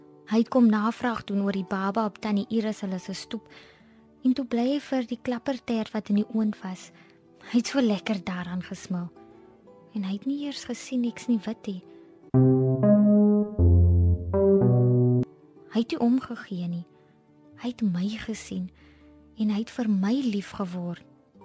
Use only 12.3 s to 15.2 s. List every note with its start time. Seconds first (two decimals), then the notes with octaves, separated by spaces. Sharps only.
12.34 C3
12.83 G#3
13.59 F2
14.33 G3
14.61 B2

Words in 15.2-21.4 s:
Hy het nie omgegee nie. Hy het my gesien en hy het vir my lief geword.